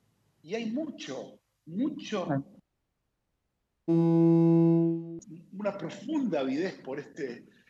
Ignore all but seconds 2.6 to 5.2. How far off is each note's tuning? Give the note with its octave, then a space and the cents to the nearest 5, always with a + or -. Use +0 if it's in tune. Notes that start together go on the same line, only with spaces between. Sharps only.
E3 +15